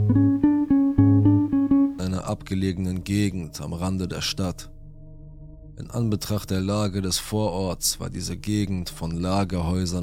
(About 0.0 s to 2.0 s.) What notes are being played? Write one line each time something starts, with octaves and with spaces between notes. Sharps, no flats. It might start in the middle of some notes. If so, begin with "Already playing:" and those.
Already playing: G#2
B3
C#4
D4
C#4
G#2 C#4
D4
C#4
C#4